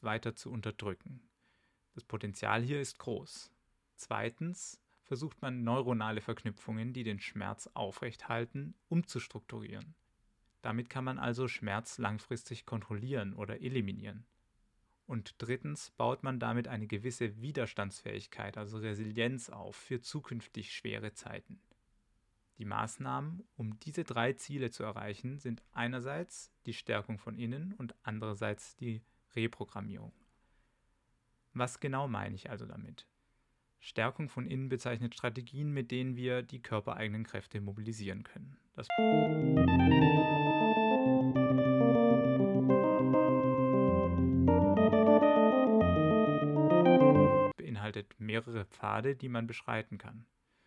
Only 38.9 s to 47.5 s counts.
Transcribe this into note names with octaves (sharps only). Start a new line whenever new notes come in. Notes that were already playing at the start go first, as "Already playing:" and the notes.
Already playing: F5
A3
D#3
D#3
C3
F2 D#5
A5
C3
G5
D#3 A#5
D3 A5
D#4
D3
D#4
A3
A3
C4
C3
C3
C3 D5
C3
D5
C3
A#3
A#3
C3
C3
G3
C3
G3 C5
D#4
C3
D#4 C5
C3
C3
C3
G3
F2
F2
C3
F2
D4 A#4
G2
A3 D#5
A3 D5
D4 D5
D4 D#5
A3
C4
A3
F2 D#5
D#3
A3
D3
D3
D#4
F3 D#5
C4 G5
D3 C5
G2 C5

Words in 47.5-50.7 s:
beinhaltet mehrere Pfade, die man beschreiten kann.